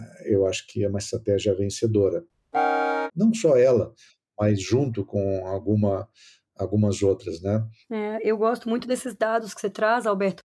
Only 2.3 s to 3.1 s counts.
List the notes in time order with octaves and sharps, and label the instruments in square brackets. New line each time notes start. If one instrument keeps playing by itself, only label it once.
[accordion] C#4 D#4 A#4 [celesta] F#5 G5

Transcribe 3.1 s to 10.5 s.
Não só ela, mas junto com alguma, algumas outras, né? É, eu gosto muito desses dados que você traz, Alberto.